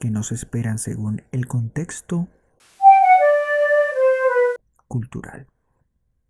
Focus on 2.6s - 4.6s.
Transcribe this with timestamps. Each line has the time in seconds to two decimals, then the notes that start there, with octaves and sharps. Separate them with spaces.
2.82 G5
3.00 F#5
3.19 D5
3.92 C5
4.28 B4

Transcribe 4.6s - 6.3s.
cultural.